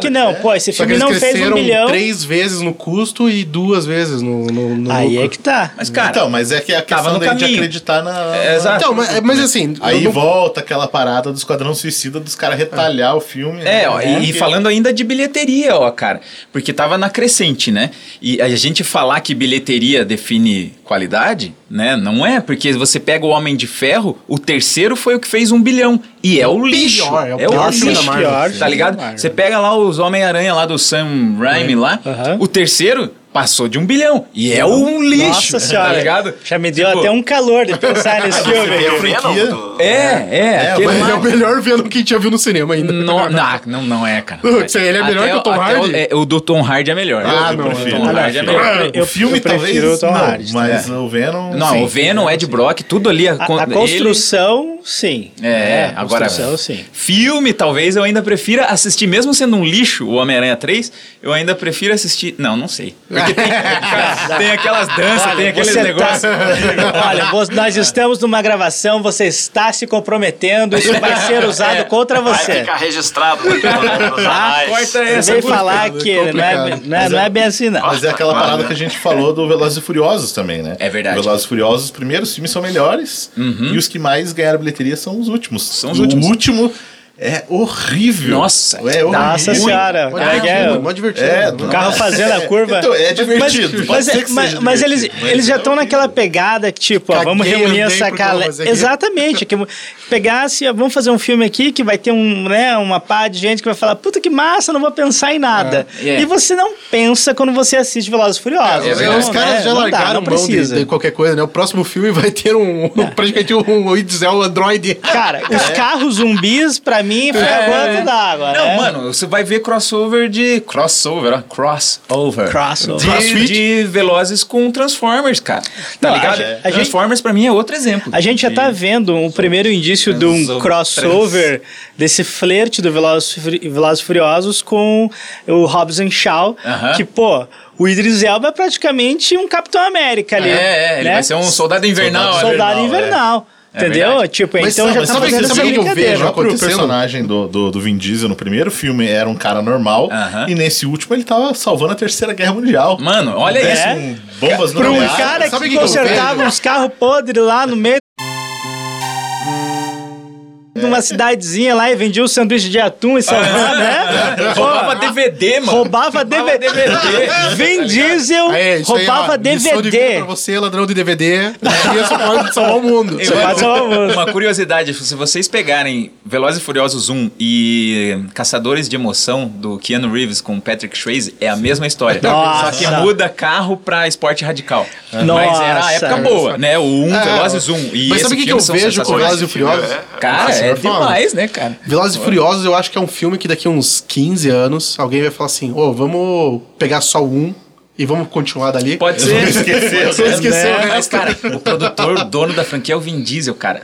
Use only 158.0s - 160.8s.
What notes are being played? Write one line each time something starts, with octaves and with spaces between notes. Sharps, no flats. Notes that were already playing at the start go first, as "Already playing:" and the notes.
C3 A5 C6
C3
G5 A#5
D3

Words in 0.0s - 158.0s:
Só que não, pô, esse filme não fez um milhão. três vezes no custo e duas vezes no, no, no Aí lucro. é que tá. Mas, cara, então, mas é que a questão de acreditar na. É, exato. Então, mas, mas assim... Aí não- volta aquela parada do Esquadrão Suicida dos caras retalhar o filme. É, né? ó, e, e Porque- falando ainda de bilheteria, ó, cara. Porque tava na crescente, né? E a gente falar que bilheteria define qualidade, né? Não é, porque você pega o Homem de Ferro, o terceiro foi o que fez um bilhão. E é o lixo. pior, é o é o pior da lixo. Marvel. Tá ligado? Você pega lá os Homem-Aranha lá do Sam Raimi lá, o terceiro passou de um bilhão. E é um lixo. Nossa senhora. Tá ligado? Já me deu Tipo, até um calor de pensar nesse filme. o do- É, é. É, aquele Mas lá- é o melhor Venom que a gente já viu no cinema ainda. Não, não, não, não é, cara. Você- ele é melhor Até que o Tom Hardy? é, o do Tom Hardy é melhor. Ah, eu não, prefiro. O Tom Hardy é melhor. Eu- o filme eu talvez o Tom não, Hardy, mas o Venom Não, sim. o Venom, Ed Brock, tudo ali. A, a construção, sim. É, a agora. construção, sim. Filme, talvez eu ainda prefira assistir, mesmo sendo um lixo, o Homem-Aranha 3, eu ainda prefiro assistir. Não, não sei. Porque tem, tem aquelas danças, tem aqueles Você negócios. tá- Olha, nós estamos numa gravação, você está se comprometendo, isso vai ser usado contra Vai você. ficar registrado Ah, corta essa. veio falar que não é, não, é, não é bem assim, não. Mas é aquela parada que a gente falou do Velozes e Furiosos também, né? É verdade. Velozes e Furiosos, os primeiros filmes são melhores e os que mais ganharam bilheteria são os últimos. São os últimos. O último é horrível. Nossa, é horrível. Nossa senhora. É é? pode divertir. É, O carro fazendo a curva. Então, é divertido. Mas, pode mas, ser que mas- seja mas eles, divertido, mas eles já é estão naquela pegada que, tipo, ó, vamos reunir essa galera. aqui. Exatamente. Que pegasse, ó, vamos fazer um filme aqui que vai ter um, né, uma pá de gente que vai falar, puta que massa, não vou pensar em nada. É. E você não pensa quando você assiste Velozes e Furiosos. É, Não, os caras né? já Não dá, largaram não mão de, precisa. de qualquer coisa, né? O próximo filme vai ter um, praticamente um, um Itzel Android. Cara, os carros zumbis, pra mim, foi a gota d'água. Não, né? mano, você vai ver crossover de. Crossover, ó. Crossover. Crossover. De, de Velozes com Transformers, cara. Tá Não, ligado? a gente- a Transformers pra mim é outro exemplo. A gente já tá vendo um primeiro indício de um Trans- crossover desse flerte do Velozes Velozes Furiosos com o Hobbs and Shaw, Aham. que, pô, o Idris Elba é praticamente um Capitão América ali. É, é, ele né? vai ser um soldado invernal. Soldado né? soldado invernal, invernal. É entendeu? verdade. tipo, Mas então sabe- já tá sabe- fazendo essa o que eu vejo O personagem do, do, do Vin Diesel no primeiro filme era um cara normal Aham. e nesse último ele tava salvando a Terceira Guerra Mundial. Mano, olha É. isso. Com bombas Pra um cara sabe que, que consertava uns carros podres lá no meio